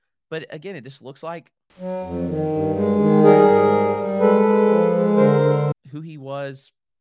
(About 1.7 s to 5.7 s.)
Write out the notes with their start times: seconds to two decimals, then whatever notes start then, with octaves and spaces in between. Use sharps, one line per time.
1.79 F#3
2.03 F2
2.27 D#3
2.51 G2
2.76 G#3
3.00 D#3
3.24 G3 G#4 A#4
3.48 G#2
3.72 G3
3.95 G3
4.20 G#3 A4 B4
4.44 G#3
4.68 F3
4.92 G#3
5.16 D3 A#4 C5
5.40 D3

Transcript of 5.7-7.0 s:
who he was